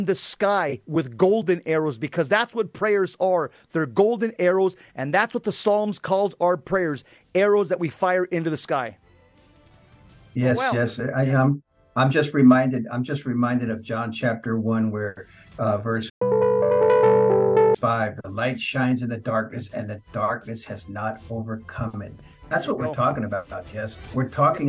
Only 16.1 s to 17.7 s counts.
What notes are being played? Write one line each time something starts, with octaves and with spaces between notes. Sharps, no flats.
B2 G3 B4
A4
B4
D5
B4
A4
B4
B2 G3 A4
G4
A4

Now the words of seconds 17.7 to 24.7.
five: "The light shines in the darkness, and the darkness has not overcome it." That's what we're talking about, Jess. We're talking